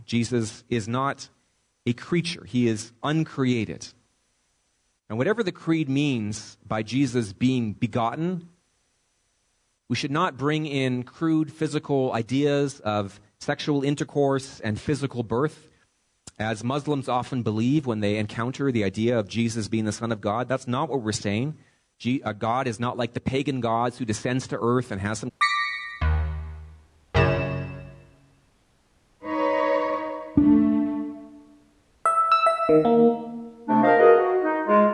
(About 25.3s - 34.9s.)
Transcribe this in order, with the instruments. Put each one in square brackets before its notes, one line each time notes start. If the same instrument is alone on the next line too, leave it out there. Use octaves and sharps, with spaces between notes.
[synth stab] D6 A#6 B6 C#7
D#2
A#1 F#2 C#3 E7
[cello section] D#4 B4 C#5
[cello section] A3 [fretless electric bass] D4
[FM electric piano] E5
E6
E5
D#3
A#3
[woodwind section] C3 A3 D4
F4 A#4 C5 D#5 F5
F4 F#4 G#4 A#4 B4 D#5
F#4
D#4
G#3 F4